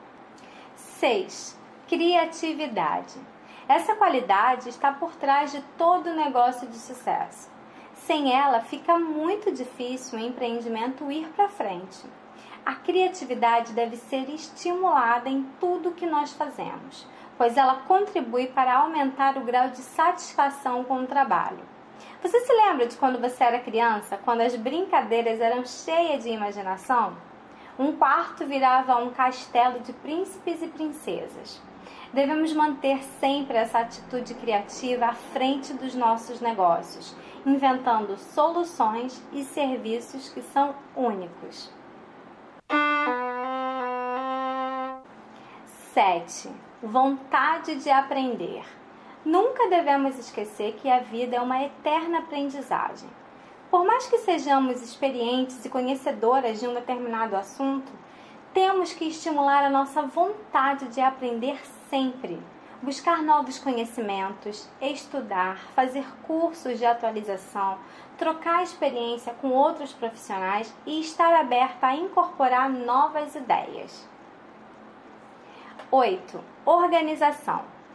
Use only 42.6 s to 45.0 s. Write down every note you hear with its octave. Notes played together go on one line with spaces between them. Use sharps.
D4
B3
C4
B3
C4